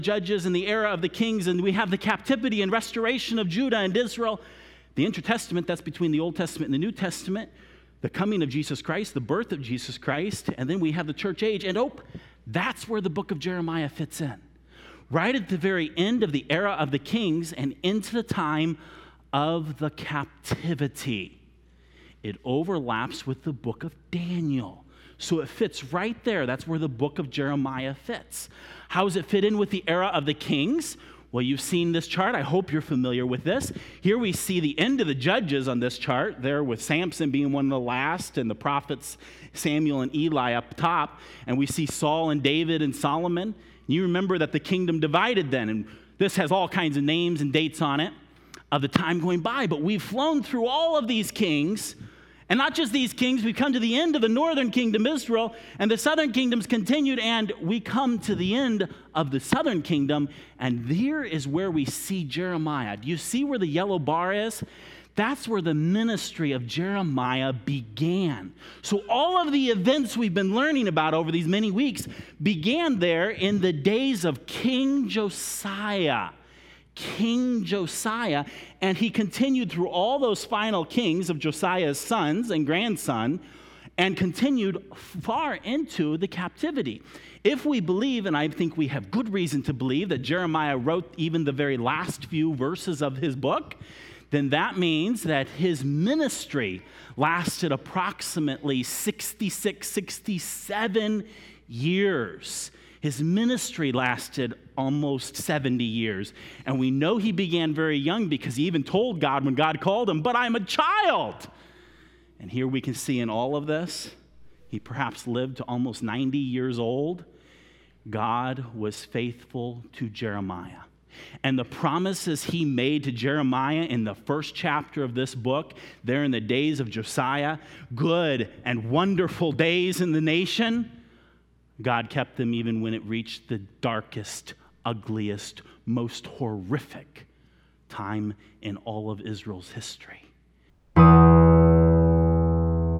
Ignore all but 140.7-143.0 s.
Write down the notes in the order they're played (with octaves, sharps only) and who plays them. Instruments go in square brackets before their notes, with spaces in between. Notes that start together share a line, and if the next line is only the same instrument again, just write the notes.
[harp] E2 B4 D#6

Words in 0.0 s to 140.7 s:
judges and the era of the kings, and we have the captivity and restoration of Judah and Israel. The intertestament, that's between the Old Testament and the New Testament, the coming of Jesus Christ, the birth of Jesus Christ, and then we have the church age. And oh, that's where the book of Jeremiah fits in right at the very end of the era of the kings and into the time of the captivity. It overlaps with the book of Daniel. So it fits right there. That's where the book of Jeremiah fits. How does it fit in with the era of the kings? Well, you've seen this chart. I hope you're familiar with this. Here we see the end of the judges on this chart, there with Samson being one of the last, and the prophets Samuel and Eli up top. And we see Saul and David and Solomon. You remember that the kingdom divided then, and this has all kinds of names and dates on it of the time going by. But we've flown through all of these kings, and not just these kings, we've come to the end of the northern kingdom, Israel, and the southern kingdoms continued, and we come to the end of the southern kingdom, and here is where we see Jeremiah. Do you see where the yellow bar is? That's where the ministry of Jeremiah began. So, all of the events we've been learning about over these many weeks began there in the days of King Josiah. King Josiah, and he continued through all those final kings of Josiah's sons and grandson and continued far into the captivity. If we believe, and I think we have good reason to believe, that Jeremiah wrote even the very last few verses of his book, then that means that his ministry lasted approximately 66, 67 years. His ministry lasted almost 70 years. And we know he began very young because he even told God when God called him, But I'm a child. And here we can see in all of this, he perhaps lived to almost 90 years old. God was faithful to Jeremiah. And the promises he made to Jeremiah in the first chapter of this book, there in the days of Josiah, good and wonderful days in the nation, God kept them even when it reached the darkest, ugliest, most horrific time in all of Israel's history.